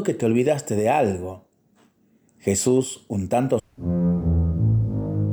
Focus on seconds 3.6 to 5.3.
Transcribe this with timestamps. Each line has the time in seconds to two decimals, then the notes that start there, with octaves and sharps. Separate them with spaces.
3.82 F2
4.23 E2
4.57 A1
4.87 G#1